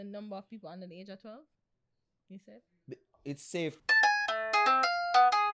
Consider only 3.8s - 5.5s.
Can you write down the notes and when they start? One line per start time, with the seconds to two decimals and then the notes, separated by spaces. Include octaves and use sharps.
3.89 A5
4.03 G#5
4.28 A3
4.53 G#4
4.66 C4
4.83 F5
5.14 B3
5.32 G#4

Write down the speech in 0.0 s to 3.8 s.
number of people under the age of twelve? You said It's safe